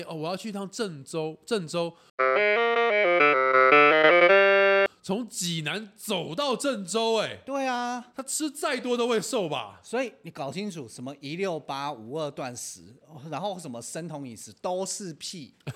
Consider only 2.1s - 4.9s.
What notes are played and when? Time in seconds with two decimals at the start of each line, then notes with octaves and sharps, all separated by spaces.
2.19 C3
2.37 G#3
2.57 A#3
2.76 A#3
2.90 G#3
3.04 F3
3.20 D3
3.33 C3
3.53 C3
3.72 D3
3.92 D#3
4.04 D#3
4.10 F3
4.21 F3
4.29 G3